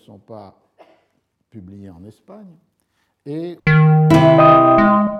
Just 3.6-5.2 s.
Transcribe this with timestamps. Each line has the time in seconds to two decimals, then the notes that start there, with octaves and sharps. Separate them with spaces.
3.67 D#3
4.10 C3 E4
4.38 D#5 G5 D#6
4.78 G#3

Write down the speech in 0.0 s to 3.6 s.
sont pas publiées en Espagne, et